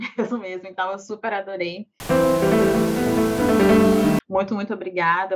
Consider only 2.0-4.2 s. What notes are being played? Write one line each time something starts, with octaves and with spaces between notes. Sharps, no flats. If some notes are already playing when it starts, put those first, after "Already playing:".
E3 C4
E3 G3
A3
G3
E3 A3
B3
A2
A3
G2 B3
A3
G3
G2 A3
D#3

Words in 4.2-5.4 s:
Muito, muito obrigada.